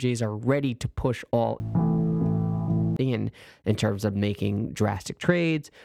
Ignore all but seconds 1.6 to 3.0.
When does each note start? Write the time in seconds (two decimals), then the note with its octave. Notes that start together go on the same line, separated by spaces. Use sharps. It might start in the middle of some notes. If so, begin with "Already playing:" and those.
Already playing: A1
1.75 A2 E3
2.21 A1
2.68 A2 E3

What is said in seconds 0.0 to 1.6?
Jays are ready to push all